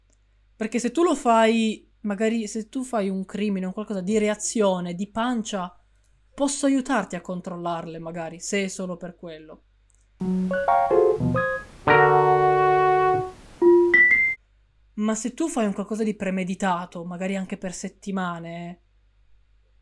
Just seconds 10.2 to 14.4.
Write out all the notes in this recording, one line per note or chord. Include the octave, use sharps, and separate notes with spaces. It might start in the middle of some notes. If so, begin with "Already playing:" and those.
F#3
C#5 F#6
C#5 F5 G5 A#5 C#6
F4 F#4 G#4 A4 C5
D#2 B2 F3
C5 D#6 G#6
D3 F#4 A#4
F4
B6
C7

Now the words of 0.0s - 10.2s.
Perché se tu lo fai, magari se tu fai un crimine, un qualcosa di reazione, di pancia, posso aiutarti a controllarle, magari, se è solo per quello.